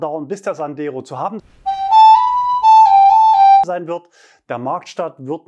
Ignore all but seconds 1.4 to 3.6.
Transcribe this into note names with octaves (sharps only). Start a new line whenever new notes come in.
G5
A5
B5
A5
G5
A5
G5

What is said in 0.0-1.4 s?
dauern, bis der Sandero zu haben